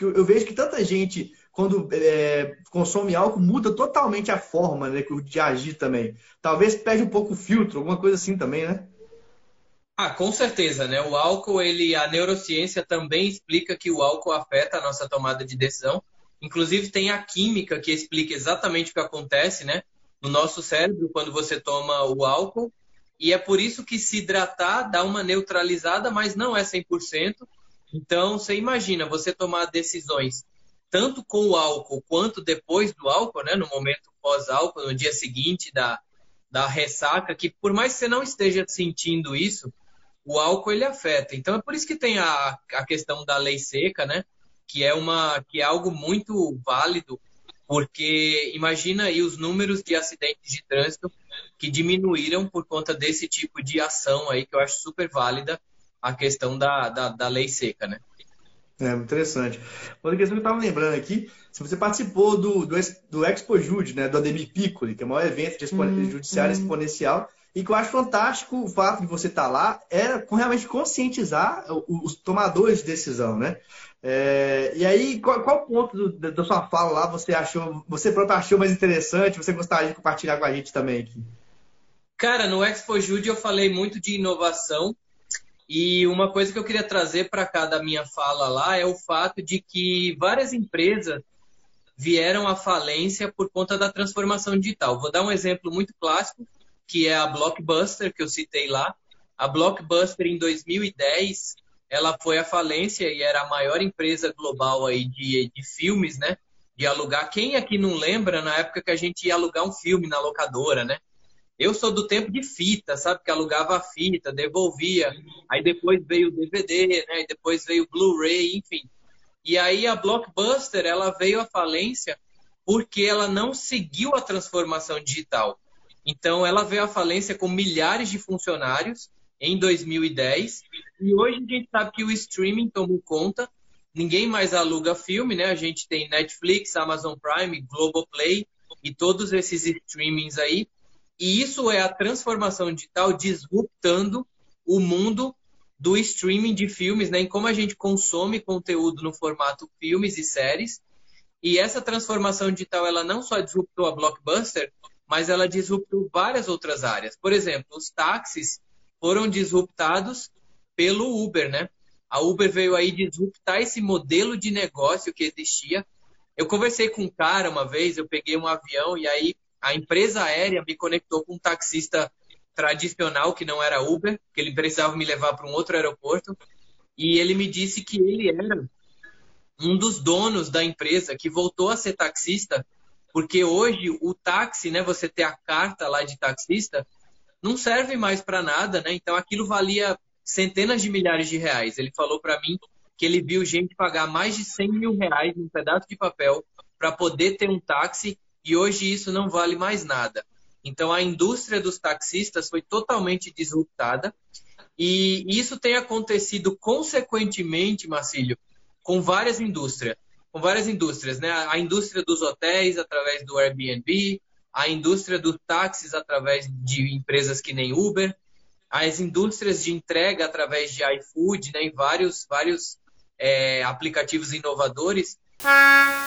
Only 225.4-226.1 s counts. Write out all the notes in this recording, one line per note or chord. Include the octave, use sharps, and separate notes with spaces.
C#4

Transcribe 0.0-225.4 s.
Que eu, vejo que tanta gente, quando é, consome álcool, muda totalmente a forma né, de agir também. Talvez perde um pouco o filtro, alguma coisa assim também, né? Ah, com certeza, né? O álcool, ele, a neurociência também explica que o álcool afeta a nossa tomada de decisão. Inclusive tem a química que explica exatamente o que acontece, né? No nosso cérebro quando você toma o álcool. E é por isso que se hidratar dá uma neutralizada, mas não é 100%. Então, você imagina você tomar decisões tanto com o álcool quanto depois do álcool, né, no momento pós-álcool, no dia seguinte da, da ressaca, que por mais que você não esteja sentindo isso, o álcool ele afeta. Então é por isso que tem a, a questão da lei seca, né, que é uma que é algo muito válido porque imagina aí os números de acidentes de trânsito que diminuíram por conta desse tipo de ação aí, que eu acho super válida, a questão da, da, da lei seca, né? É, interessante. Outra questão que eu estava lembrando aqui, se você participou do, do, do Expo Jude, né, do Ademir Piccoli, que é o maior evento de hum, judiciário hum. exponencial, e que eu acho fantástico o fato de você estar tá lá, é realmente conscientizar os tomadores de decisão, né? É, e aí, qual, qual ponto do, da sua fala lá você achou, você próprio achou mais interessante, você gostaria de compartilhar com a gente também aqui? Cara, no Expo Jude eu falei muito de inovação e uma coisa que eu queria trazer para cá da minha fala lá é o fato de que várias empresas vieram à falência por conta da transformação digital. Vou dar um exemplo muito clássico, que é a Blockbuster, que eu citei lá. A Blockbuster, em 2010, ela foi à falência e era a maior empresa global aí de, de filmes, né? De alugar. Quem aqui não lembra na época que a gente ia alugar um filme na locadora, né? Eu sou do tempo de fita, sabe? Que alugava a fita, devolvia. Aí depois veio o DVD, né? E depois veio o Blu-ray, enfim. E aí a Blockbuster, ela veio à falência porque ela não seguiu a transformação digital. Então ela veio à falência com milhares de funcionários em 2010. E hoje a gente sabe que o streaming tomou conta. Ninguém mais aluga filme, né? A gente tem Netflix, Amazon Prime, Globoplay e todos esses streamings aí. E isso é a transformação digital disruptando o mundo do streaming de filmes, né? Em como a gente consome conteúdo no formato filmes e séries. E essa transformação digital, ela não só disruptou a Blockbuster, mas ela disruptou várias outras áreas. Por exemplo, os táxis foram disruptados pelo Uber, né? A Uber veio aí disruptar esse modelo de negócio que existia. Eu conversei com um cara uma vez, eu peguei um avião e aí a empresa aérea me conectou com um taxista tradicional que não era Uber, que ele precisava me levar para um outro aeroporto. E ele me disse que ele era um dos donos da empresa que voltou a ser taxista, porque hoje o táxi, né, você ter a carta lá de taxista, não serve mais para nada, né? Então aquilo valia centenas de milhares de reais. Ele falou para mim que ele viu gente pagar mais de 100 mil reais num pedaço de papel para poder ter um táxi e hoje isso não vale mais nada. Então a indústria dos taxistas foi totalmente disruptada e isso tem acontecido consequentemente, Marcílio, com várias indústrias, com várias indústrias, né? A indústria dos hotéis através do Airbnb, a indústria dos táxis através de empresas que nem Uber, as indústrias de entrega através de iFood, né, vários, vários é, aplicativos inovadores.